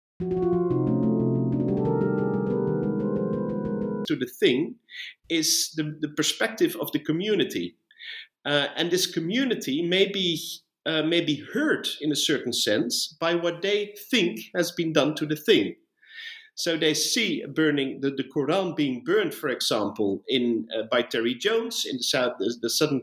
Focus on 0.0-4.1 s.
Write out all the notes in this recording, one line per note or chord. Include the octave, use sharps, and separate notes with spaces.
F3 F#4
F#4
F3
F4
F3
C3 D#4
A3 C#4
A3
C3
F3
B3 D4
F#4
G3 G4
A4
D#3 A#4
G3 G4
G3 G#4
G3
B4
B3 A#4
D#3
G#3 B4
G#3 C5
F3 C5
B3 B4
G#3 B4
G#3 A#4
B3 B4